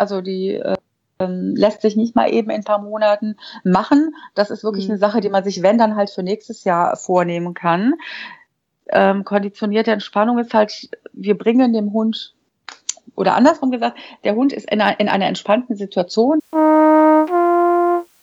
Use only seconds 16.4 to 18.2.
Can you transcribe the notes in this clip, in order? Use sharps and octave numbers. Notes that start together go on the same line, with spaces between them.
D#4
F4